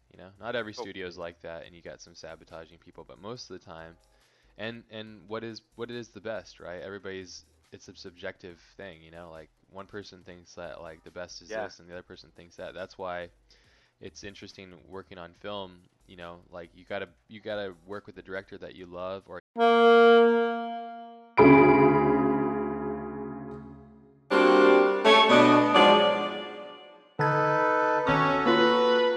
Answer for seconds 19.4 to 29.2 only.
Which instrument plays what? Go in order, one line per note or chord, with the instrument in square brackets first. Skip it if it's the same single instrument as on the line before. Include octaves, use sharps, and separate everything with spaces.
[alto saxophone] A#3
[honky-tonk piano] D2 C#3 G#4 B5 D7
[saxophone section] G3 A#3 C4 D4 F#4 G4
A3 C#5
B2 D4 D#5
G#2 F3 F#3 G#3 D5
[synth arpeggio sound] D3 G#6 [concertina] D#4 A4 B4
[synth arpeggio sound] G#1 D6 [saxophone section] C#4 [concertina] F#4 A4 A#5
[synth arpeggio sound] A#3 F4 [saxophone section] B4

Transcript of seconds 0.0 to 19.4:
You know, not every studio is like that, and you got some sabotaging people, but most of the time, and and what is what is the best, right? Everybody's it's a subjective thing, you know. Like one person thinks that like the best is Yeah. this, and the other person thinks that. That's why it's interesting working on film. You know, like you gotta you gotta work with the director that you love, or